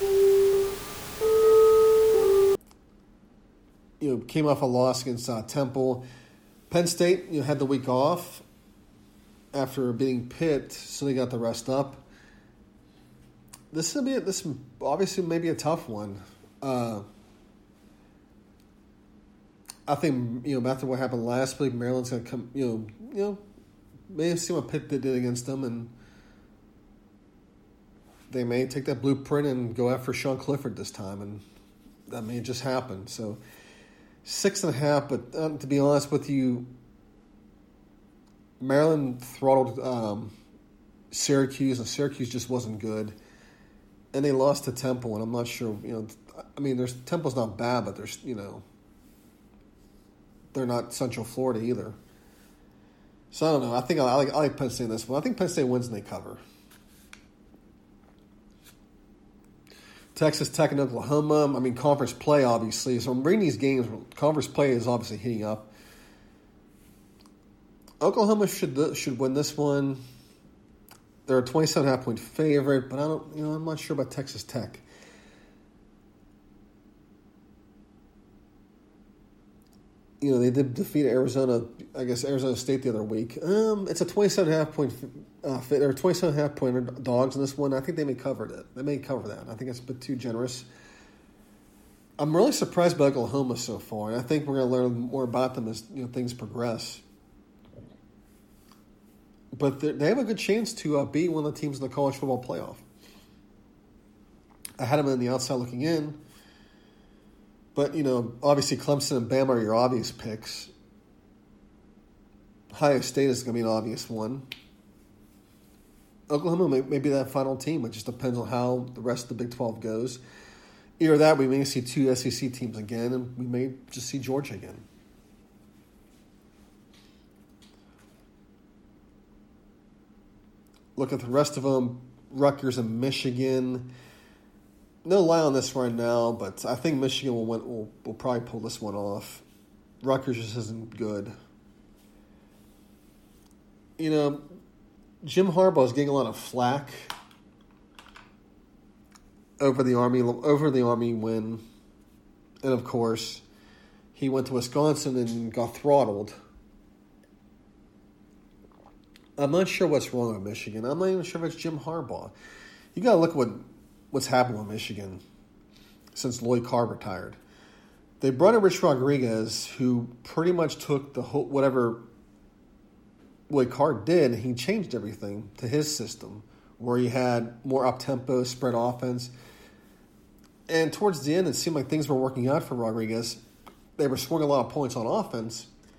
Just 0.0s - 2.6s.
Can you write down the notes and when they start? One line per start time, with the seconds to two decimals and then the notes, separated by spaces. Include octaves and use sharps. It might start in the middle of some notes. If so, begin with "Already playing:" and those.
Already playing: G4
0.53 G#4
1.21 A4
1.43 A4
2.14 G4
2.23 G#4